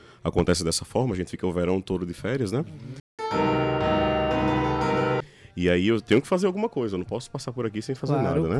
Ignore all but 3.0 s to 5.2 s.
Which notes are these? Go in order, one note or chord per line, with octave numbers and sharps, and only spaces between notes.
A4
C#2 C3 D#3 F#3 B3 A#4
C#2 C3 D#3 F#3 B3
C#2 C3 D#3 F#3 B3 B4
B4
A4
C#2 C3 D#3 F#3 B3 A#4
B4